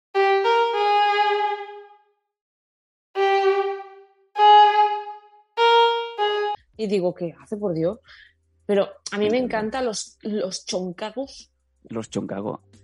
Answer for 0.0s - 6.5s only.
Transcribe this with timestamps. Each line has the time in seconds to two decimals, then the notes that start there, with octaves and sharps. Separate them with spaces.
0.15 G4
0.45 A#4
0.75 G#4
3.16 G4
4.37 G#4
5.58 A#4
6.19 G#4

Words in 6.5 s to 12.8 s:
y digo, ¿qué hace, por Dios? Pero a mí me encantan los, los choncagos. Los Chicago.